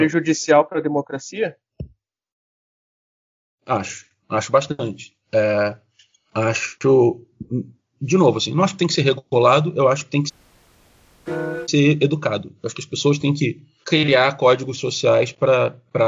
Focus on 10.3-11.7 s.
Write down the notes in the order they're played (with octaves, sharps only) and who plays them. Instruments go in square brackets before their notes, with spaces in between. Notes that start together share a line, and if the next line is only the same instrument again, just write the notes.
[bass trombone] D#3 [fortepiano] F3 [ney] B4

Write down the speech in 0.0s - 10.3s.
prejudicial para a democracia? Acho, acho bastante. É, acho. De novo, assim, não acho que tem que ser regulado, eu acho que tem que